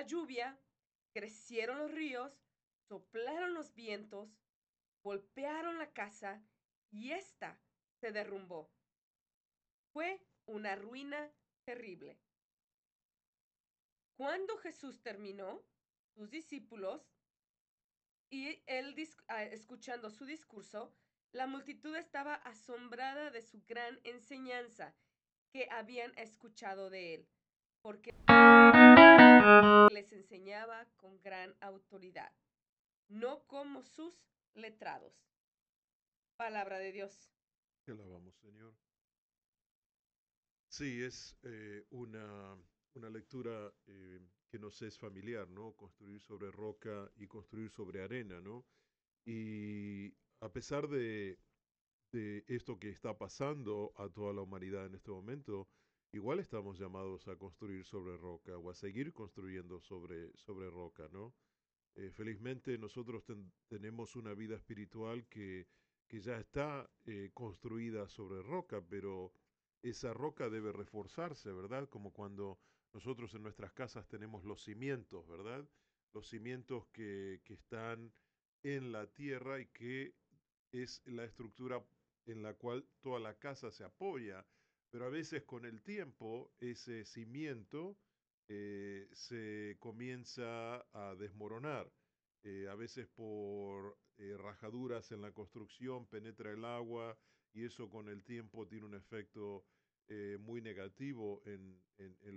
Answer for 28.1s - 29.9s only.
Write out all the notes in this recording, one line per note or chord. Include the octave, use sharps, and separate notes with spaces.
A#3 C#4
B3 D#4
C#4 E4
B3 D#4
G#3
G#3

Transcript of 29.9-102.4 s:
les enseñaba con gran autoridad, no como sus letrados. Palabra de Dios. Te alabamos, Señor. Sí, es eh, una, una lectura eh, que nos es familiar, ¿no? Construir sobre roca y construir sobre arena, ¿no? Y a pesar de, de esto que está pasando a toda la humanidad en este momento, igual estamos llamados a construir sobre roca o a seguir construyendo sobre, sobre roca, ¿no? Eh, felizmente nosotros ten- tenemos una vida espiritual que, que ya está eh, construida sobre roca, pero esa roca debe reforzarse, ¿verdad? Como cuando nosotros en nuestras casas tenemos los cimientos, ¿verdad? Los cimientos que, que están en la tierra y que es la estructura en la cual toda la casa se apoya. Pero a veces con el tiempo ese cimiento eh, se comienza a desmoronar. Eh, a veces por eh, rajaduras en la construcción penetra el agua y eso con el tiempo tiene un efecto eh, muy negativo en, en-